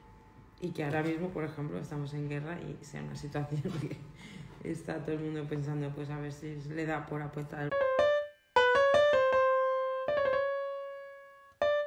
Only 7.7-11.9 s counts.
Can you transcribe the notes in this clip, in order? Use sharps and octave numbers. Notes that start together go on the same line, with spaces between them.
C#5
C5
D5
B4
C#5
D5
C5
C5
D5
C#5
C5
C#5
D5